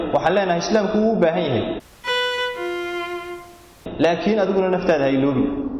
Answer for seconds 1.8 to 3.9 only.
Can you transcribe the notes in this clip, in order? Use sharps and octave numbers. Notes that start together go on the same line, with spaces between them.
B4
F4